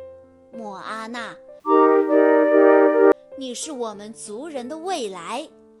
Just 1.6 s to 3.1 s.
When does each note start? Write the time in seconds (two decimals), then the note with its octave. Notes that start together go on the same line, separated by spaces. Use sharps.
1.65 D#4 G4 A#4 A#5 D6
2.07 D#4 G4 A#4 D5
2.50 D#4 G4 A#4
2.94 D#4 G4 A#4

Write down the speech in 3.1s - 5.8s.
你是我们族人的未来。